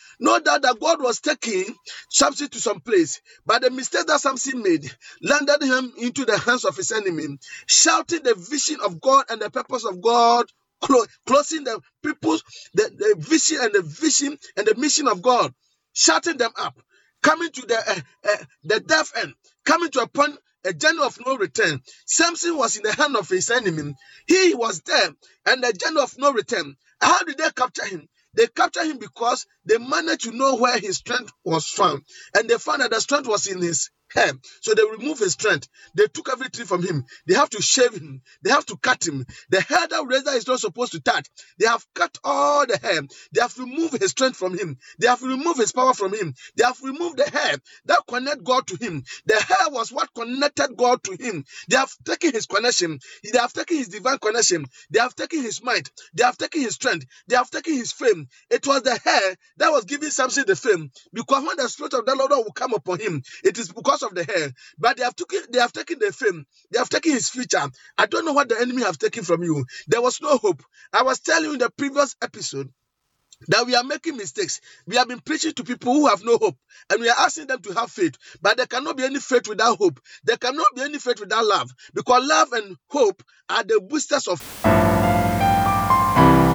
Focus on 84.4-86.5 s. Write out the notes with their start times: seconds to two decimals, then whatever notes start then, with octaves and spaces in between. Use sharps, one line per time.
84.64 A1 G2 F3 E5
85.03 F5
85.41 G5
85.66 D6
85.90 C6
86.16 C2 C3 E3 G3 B5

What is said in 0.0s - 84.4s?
No doubt that God was taking Samson to some place. But the mistake that Samson made landed him into the hands of his enemy, shouting the vision of God and the purpose of God clo- closing the people's the, the vision and the vision and the mission of God, shutting them up, coming to the uh, uh, the death end, coming to a point, a journey of no return. Samson was in the hand of his enemy. He was there, and the journey of no return. How did they capture him? They captured him because they managed to know where his strength was found, and they found that the strength was in his hair. So they removed his strength. They took everything from him. They have to shave him. They have to cut him. The hair that razor is not supposed to touch. They have cut all the hair. They have removed his strength from him. They have removed his power from him. They have removed the hair that connect God to him. The hair was what connected God to him. They have taken his connection. They have taken his divine connection. They have taken his might. They have taken his strength. They have taken his fame. It was the hair that was giving Samson the fame. Because when the spirit of the Lord will come upon him, it is because of the hair. But they have taken they have taken the fame. They have taken his future. I don't know what the enemy have taken from you. There was no hope. I was telling you in the previous episode that we are making mistakes. We have been preaching to people who have no hope, and we are asking them to have faith. But there cannot be any faith without hope. There cannot be any faith without love, because love and hope are the boosters of